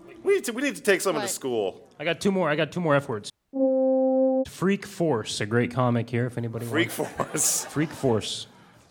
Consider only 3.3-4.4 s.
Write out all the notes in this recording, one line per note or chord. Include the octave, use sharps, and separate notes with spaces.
C4